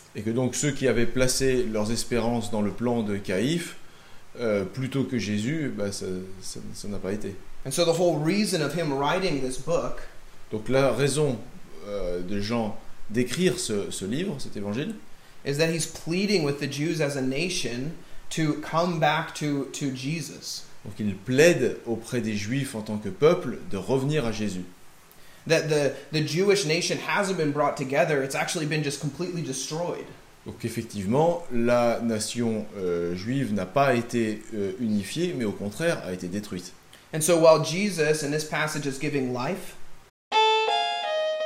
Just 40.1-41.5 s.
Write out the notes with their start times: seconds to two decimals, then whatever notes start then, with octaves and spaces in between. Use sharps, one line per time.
40.31 A4
40.68 F5 G#5
41.05 D#5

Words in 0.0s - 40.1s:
Et que donc ceux qui avaient placé leurs espérances dans le plan de Caïphe, euh, plutôt que Jésus, bah, ça n'a pas été. And so, the whole reason of him writing this book Donc la raison euh, de Jean d'écrire ce, ce livre, cet évangile, is that he's pleading with the Jews as a nation to come back to, to Jesus. donc il plaide auprès des Juifs en tant que peuple de revenir à Jésus. That the, the Jewish nation hasn't been brought together, it's actually been just completely destroyed. Donc effectivement, la nation euh, juive n'a pas été euh, unifiée, mais au contraire a été détruite. And so while Jesus in this passage is giving life,